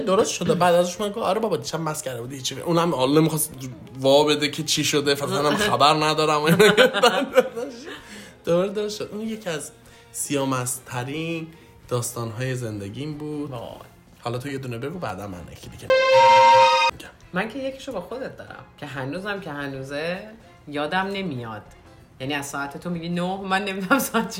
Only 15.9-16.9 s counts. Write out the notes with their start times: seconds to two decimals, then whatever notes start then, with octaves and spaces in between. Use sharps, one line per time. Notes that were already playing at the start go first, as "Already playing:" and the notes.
Already playing: C5
16.12 A#5
16.55 D#6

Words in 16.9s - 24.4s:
میگم. من که یکیشو با خودت دارم. که هنوزم که هنوزه یادم نمیاد. یعنی از ساعت تو میگی نه من نمی‌دونم ساعت